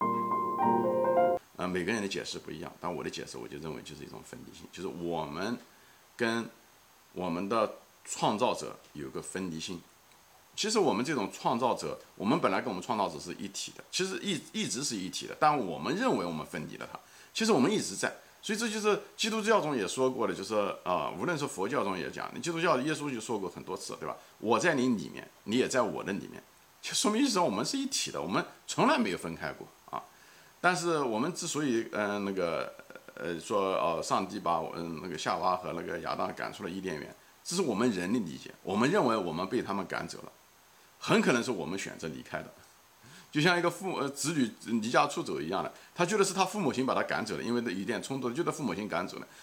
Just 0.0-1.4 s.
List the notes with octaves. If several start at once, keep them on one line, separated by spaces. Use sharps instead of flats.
A#2 G3 A#3 C6
C6
G5
A#2 G3 A#3 A#5
C5
C5
F5